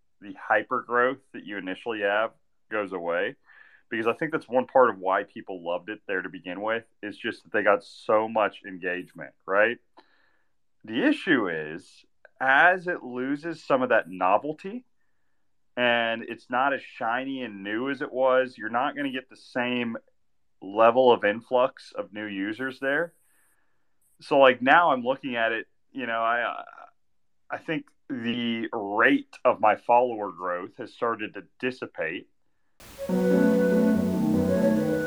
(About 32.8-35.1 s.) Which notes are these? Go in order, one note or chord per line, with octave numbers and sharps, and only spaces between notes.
C#5
F#3 B4
A3 C#4
F#3
A3 C#4
F#2
D#3 A3
F#2 B4
C#5
D#3 A3
C#5
D#3 B4